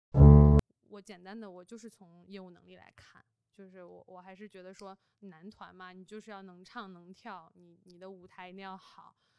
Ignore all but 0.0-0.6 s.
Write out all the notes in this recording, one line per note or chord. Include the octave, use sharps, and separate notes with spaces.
D2